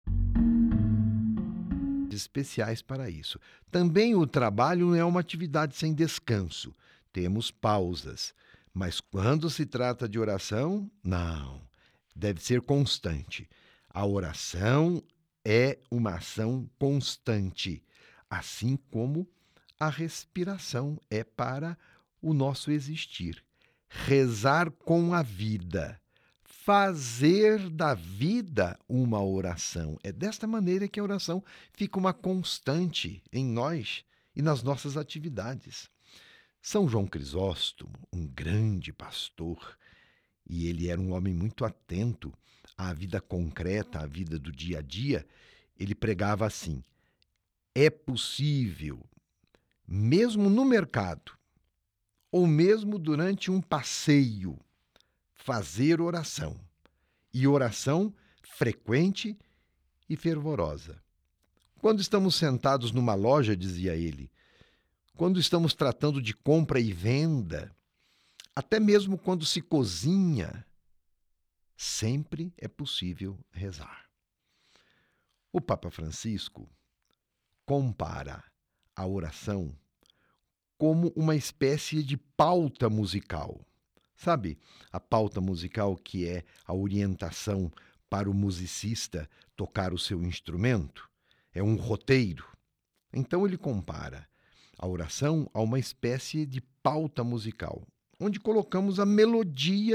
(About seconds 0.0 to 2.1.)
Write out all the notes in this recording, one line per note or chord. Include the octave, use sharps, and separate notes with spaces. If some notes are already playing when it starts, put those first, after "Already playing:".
F#1
A#3 D#4
G#2 A3
F3
C#4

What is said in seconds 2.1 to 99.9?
especiais para isso. Também o trabalho não é uma atividade sem descanso. Temos pausas. Mas quando se trata de oração, não. Deve ser constante. A oração é uma ação constante, assim como a respiração é para o nosso existir. Rezar com a vida fazer da vida uma oração. É desta maneira que a oração fica uma constante em nós e nas nossas atividades. São João Crisóstomo, um grande pastor, e ele era um homem muito atento à vida concreta, à vida do dia a dia, ele pregava assim: é possível, mesmo no mercado, ou mesmo durante um passeio, fazer oração. E oração frequente e fervorosa. Quando estamos sentados numa loja, dizia ele, quando estamos tratando de compra e venda, até mesmo quando se cozinha, sempre é possível rezar. O Papa Francisco compara a oração como uma espécie de pauta musical. Sabe, a pauta musical que é a orientação para o musicista tocar o seu instrumento? É um roteiro. Então ele compara a oração a uma espécie de pauta musical, onde colocamos a melodia